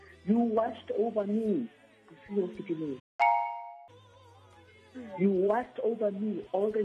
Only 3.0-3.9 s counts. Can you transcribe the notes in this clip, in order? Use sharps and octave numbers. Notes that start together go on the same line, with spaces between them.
F5 G#5 A#5 C#7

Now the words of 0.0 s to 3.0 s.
You watched over me.